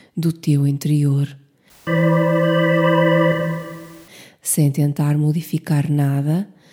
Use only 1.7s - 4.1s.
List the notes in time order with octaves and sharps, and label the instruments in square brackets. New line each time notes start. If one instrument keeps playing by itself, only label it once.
[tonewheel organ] E3 C5 D5 B5